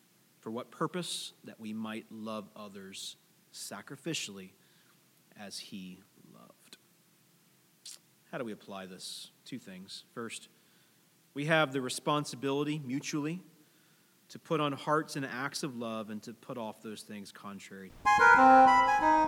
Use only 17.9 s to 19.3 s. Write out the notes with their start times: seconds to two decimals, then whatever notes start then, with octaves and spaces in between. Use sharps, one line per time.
18.06 G#5 C6
18.20 A#4 B4
18.37 C4
18.67 B5
18.87 G#5
19.01 D#4